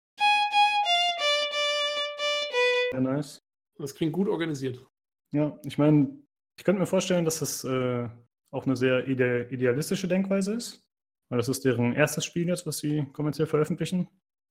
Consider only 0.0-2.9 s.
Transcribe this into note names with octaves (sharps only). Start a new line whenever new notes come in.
G#5
G#5
F5
D5
D5
D5
B4